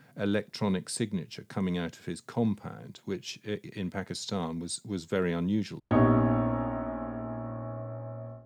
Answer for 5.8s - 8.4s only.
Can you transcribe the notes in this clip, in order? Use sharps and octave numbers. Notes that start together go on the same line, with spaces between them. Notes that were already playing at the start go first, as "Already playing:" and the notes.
A#1 C3 B3 C#4 D#4 C#5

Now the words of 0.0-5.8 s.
electronic signature coming out of his compound, which in Pakistan was, was very unusual.